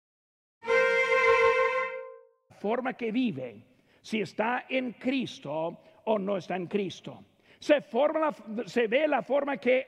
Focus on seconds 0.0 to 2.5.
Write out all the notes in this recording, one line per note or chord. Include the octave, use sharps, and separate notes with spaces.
A#4 C5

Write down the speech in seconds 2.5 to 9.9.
forma que vive, si está en Cristo o no está en Cristo. Se, forma se ve la forma que